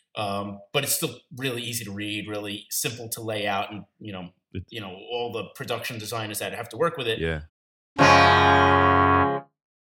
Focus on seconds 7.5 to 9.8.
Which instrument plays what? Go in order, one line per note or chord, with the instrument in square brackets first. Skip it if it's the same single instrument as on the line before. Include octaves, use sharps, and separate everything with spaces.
[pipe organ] F#2 C#4 [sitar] C#3 F3 G#3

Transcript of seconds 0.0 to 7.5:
Um, but it's still really easy to read, really simple to lay out, and you know, It- you know, all the production designers that have to work with it Yeah.